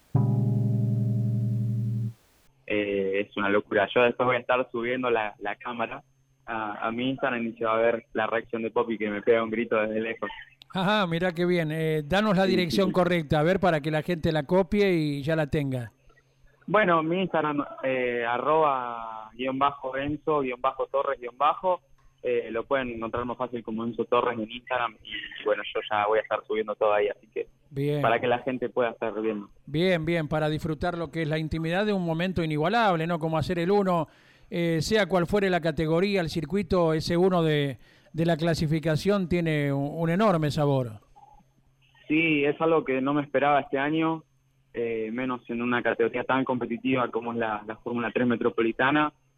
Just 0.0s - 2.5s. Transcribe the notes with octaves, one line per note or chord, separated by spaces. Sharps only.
A#2 C#3 G3 G#3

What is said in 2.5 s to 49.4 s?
eh, es una locura. Yo después voy a estar subiendo la, la cámara a, a mi Instagram y se va a ver la reacción de Poppy que me pega un grito desde lejos. Ajá, mira qué bien. Eh, danos la dirección correcta, a ver, para que la gente la copie y ya la tenga. Bueno, mi Instagram, eh, arroba guion bajo Enzo, guion bajo Torres, guion bajo. Eh, lo pueden encontrar más fácil como Enzo Torres en Instagram y, bueno, yo ya voy a estar subiendo todo ahí, así que bien. para que la gente pueda estar viendo. Bien, bien, para disfrutar lo que es la intimidad de un momento inigualable, ¿no? Como hacer el uno, eh, sea cual fuere la categoría, el circuito, ese uno de de la clasificación tiene un, enorme sabor. Sí, es algo que no me esperaba este año, eh, menos en una categoría tan competitiva como es la, Fórmula 3 Metropolitana.